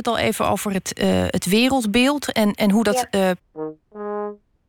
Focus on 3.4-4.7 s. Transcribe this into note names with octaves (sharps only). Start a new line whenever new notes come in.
D#3
G#3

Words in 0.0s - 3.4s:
we het al even over het, uh, het wereldbeeld en, en hoe dat ja. uh,